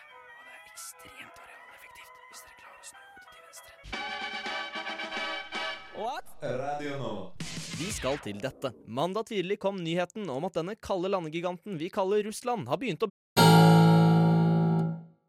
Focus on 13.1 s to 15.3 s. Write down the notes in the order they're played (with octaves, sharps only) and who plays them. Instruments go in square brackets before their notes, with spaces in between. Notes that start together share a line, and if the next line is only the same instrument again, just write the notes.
[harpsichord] A1 F#3 A#3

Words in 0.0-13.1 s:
Ekstremt arealeffektivt hvis dere klarer å snu hodet til venstre. Radio nå. Vi skal til dette. Mandag tidlig kom nyheten om at denne kalde landegiganten vi kaller Russland, har begynt å